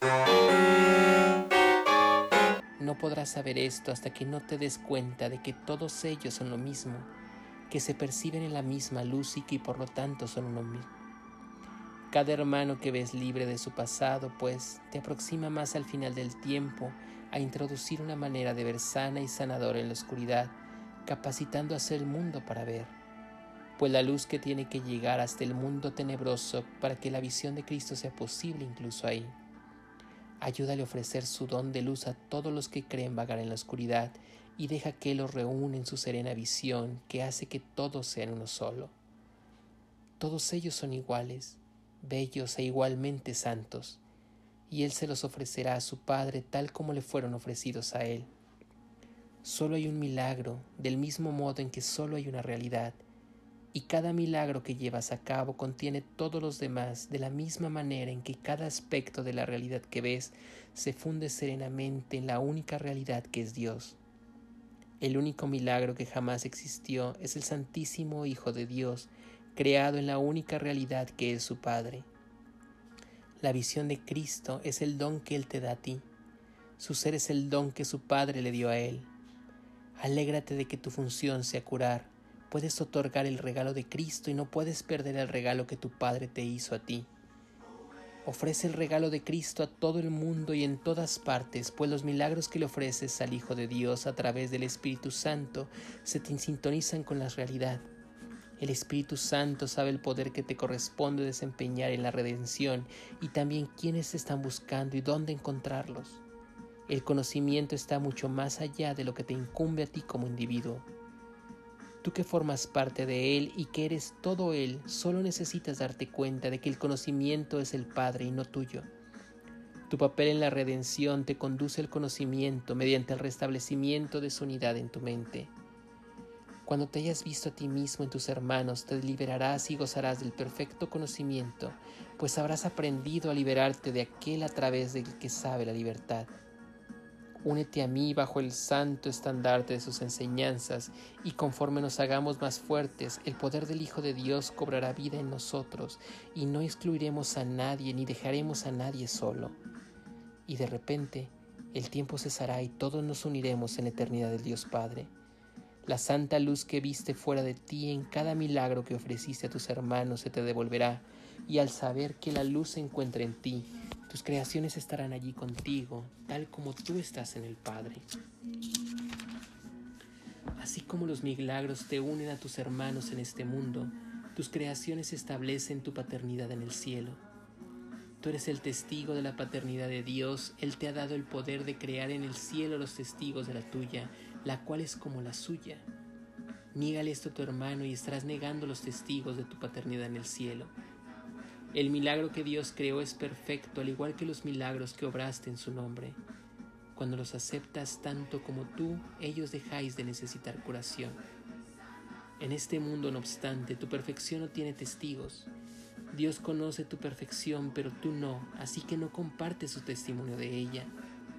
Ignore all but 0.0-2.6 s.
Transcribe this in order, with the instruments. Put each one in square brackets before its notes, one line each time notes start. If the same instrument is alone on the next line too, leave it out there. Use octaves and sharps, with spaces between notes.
[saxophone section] C3
F#2 G3 A#3 D4 D5
F#3 G3 C#4
D#4 F#4 G4 C5 C#5
G#2 G#4 C#5 D5
G3 G#3 C4 F4 B4 C#5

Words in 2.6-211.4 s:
no podrás saber esto hasta que no te des cuenta de que todos ellos son lo mismo, que se perciben en la misma luz y que por lo tanto son uno mismo. Cada hermano que ves libre de su pasado, pues, te aproxima más al final del tiempo a introducir una manera de ver sana y sanadora en la oscuridad, capacitando a hacer el mundo para ver. Pues la luz que tiene que llegar hasta el mundo tenebroso para que la visión de Cristo sea posible incluso ahí. Ayúdale a ofrecer su don de luz a todos los que creen vagar en la oscuridad y deja que los reúne en su serena visión que hace que todos sean uno solo. Todos ellos son iguales, bellos e igualmente santos, y Él se los ofrecerá a su Padre tal como le fueron ofrecidos a Él. Solo hay un milagro, del mismo modo en que solo hay una realidad, y cada milagro que llevas a cabo contiene todos los demás de la misma manera en que cada aspecto de la realidad que ves se funde serenamente en la única realidad que es Dios. El único milagro que jamás existió es el Santísimo Hijo de Dios, creado en la única realidad que es su Padre. La visión de Cristo es el don que Él te da a ti. Su ser es el don que su Padre le dio a Él. Alégrate de que tu función sea curar, Puedes otorgar el regalo de Cristo y no puedes perder el regalo que tu Padre te hizo a ti. Ofrece el regalo de Cristo a todo el mundo y en todas partes, pues los milagros que le ofreces al Hijo de Dios a través del Espíritu Santo se te sintonizan con la realidad. El Espíritu Santo sabe el poder que te corresponde desempeñar en la redención y también quiénes están buscando y dónde encontrarlos. El conocimiento está mucho más allá de lo que te incumbe a ti como individuo. Tú que formas parte de Él y que eres todo Él, solo necesitas darte cuenta de que el conocimiento es el Padre y no tuyo. Tu papel en la redención te conduce al conocimiento mediante el restablecimiento de su unidad en tu mente. Cuando te hayas visto a ti mismo en tus hermanos, te liberarás y gozarás del perfecto conocimiento, pues habrás aprendido a liberarte de aquel a través del que sabe la libertad. Únete a mí bajo el santo estandarte de sus enseñanzas, y conforme nos hagamos más fuertes, el poder del Hijo de Dios cobrará vida en nosotros, y no excluiremos a nadie ni dejaremos a nadie solo. Y de repente, el tiempo cesará y todos nos uniremos en la eternidad del Dios Padre. La santa luz que viste fuera de ti en cada milagro que ofreciste a tus hermanos se te devolverá, y al saber que la luz se encuentra en ti, tus creaciones estarán allí contigo, tal como tú estás en el Padre. Así como los milagros te unen a tus hermanos en este mundo, tus creaciones establecen tu paternidad en el cielo. Tú eres el testigo de la paternidad de Dios, Él te ha dado el poder de crear en el cielo los testigos de la tuya, la cual es como la suya. Niégale esto a tu hermano y estarás negando los testigos de tu paternidad en el cielo. El milagro que Dios creó es perfecto, al igual que los milagros que obraste en su nombre. Cuando los aceptas tanto como tú, ellos dejáis de necesitar curación. En este mundo, no obstante, tu perfección no tiene testigos. Dios conoce tu perfección, pero tú no, así que no compartes su testimonio de ella.